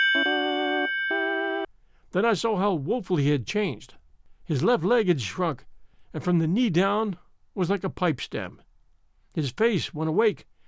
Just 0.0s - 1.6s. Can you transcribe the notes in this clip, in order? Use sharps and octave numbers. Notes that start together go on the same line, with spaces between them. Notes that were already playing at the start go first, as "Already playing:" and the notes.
Already playing: G6 C#7 F#7
C#4 E4
D4 F#4
E4 G4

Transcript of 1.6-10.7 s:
Then I saw how woefully he had changed. His left leg had shrunk, and from the knee down was like a pipe stem. His face, when awake,